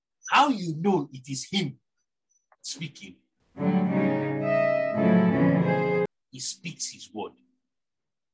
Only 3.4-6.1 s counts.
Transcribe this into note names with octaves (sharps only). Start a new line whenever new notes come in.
A2 D3 F#3 G3
C#3 G3 D#4
D#5 E5
A2 C#3 F3 F#3 E4 A4
F2 B2 D3 E3 C#4
G#4 C5